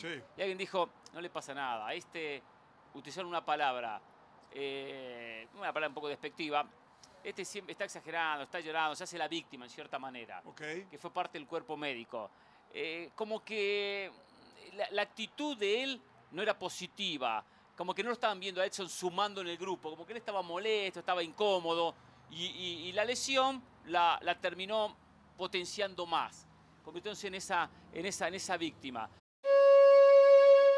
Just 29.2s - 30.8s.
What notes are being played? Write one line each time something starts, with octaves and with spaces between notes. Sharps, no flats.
C#5